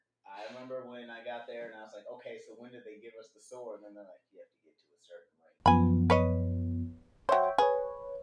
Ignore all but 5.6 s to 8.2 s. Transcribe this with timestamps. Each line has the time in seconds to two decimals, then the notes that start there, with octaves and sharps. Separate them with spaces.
5.66 F#2 F3 B3 G#5 B5
6.10 B4 C#5 D#5
7.29 F#3 C5 C#5 E5 G5
7.58 G#4 B4 C#5